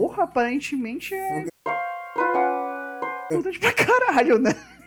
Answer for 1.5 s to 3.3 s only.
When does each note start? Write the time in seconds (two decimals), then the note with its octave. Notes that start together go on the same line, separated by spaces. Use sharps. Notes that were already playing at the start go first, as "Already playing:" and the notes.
1.66 C5 F5 C#6
2.16 F4 B4 C5
2.34 C#4 F#5 D6
3.02 C5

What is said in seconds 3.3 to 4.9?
importante pra caralho, né?